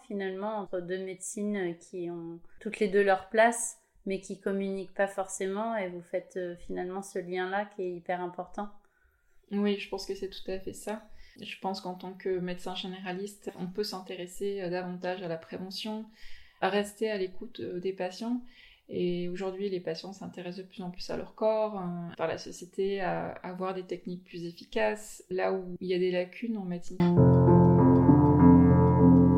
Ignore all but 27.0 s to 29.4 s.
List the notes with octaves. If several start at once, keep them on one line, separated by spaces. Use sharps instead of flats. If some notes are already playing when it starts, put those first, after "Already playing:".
Already playing: F3
F1
F3
F2
D3
F2
F1
F2